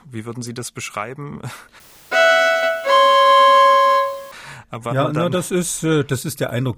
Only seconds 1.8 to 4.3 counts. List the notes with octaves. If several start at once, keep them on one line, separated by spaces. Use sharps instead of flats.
E5 F#5
C#5 C6